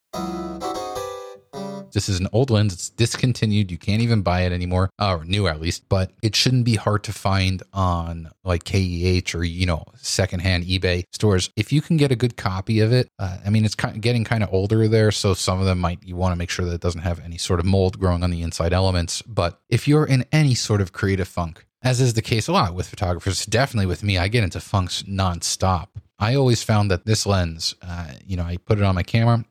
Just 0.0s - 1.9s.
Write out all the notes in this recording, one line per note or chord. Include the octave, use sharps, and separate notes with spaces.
C#2 E3 F#3 E4 F4 D#5
C4 D4 E4 F#4 G4 C5
C#4 D#4 F#4 G#4 C5
G4 B4 C5 D5 G#5 A5
C#3 G3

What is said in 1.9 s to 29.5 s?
This is an old lens. It's discontinued. You can't even buy it anymore, or new at least. But it shouldn't be hard to find on like KEH or you know secondhand eBay stores. If you can get a good copy of it, uh, I mean it's kind of getting kind of older there, so some of them might you want to make sure that it doesn't have any sort of mold growing on the inside elements. But if you're in any sort of creative funk, as is the case a lot with photographers, definitely with me, I get into funks nonstop. I always found that this lens, uh, you know, I put it on my camera